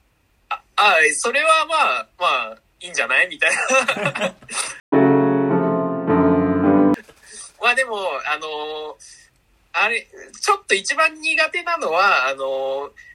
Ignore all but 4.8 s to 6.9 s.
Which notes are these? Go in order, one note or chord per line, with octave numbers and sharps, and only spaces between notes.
C#3 F#3 A3 C#4 F#4
C3 F3 A3
F#2 D3 F3 A3
G2 D3 G3 B3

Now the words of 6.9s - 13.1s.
まあでも、あの、あれ、ちょっと一番苦手なのは、あの、